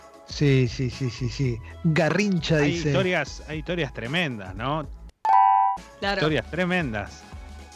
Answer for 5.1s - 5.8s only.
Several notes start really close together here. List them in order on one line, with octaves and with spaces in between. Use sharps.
A5 G5 B5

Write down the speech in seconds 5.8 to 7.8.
Claro. Historias tremendas.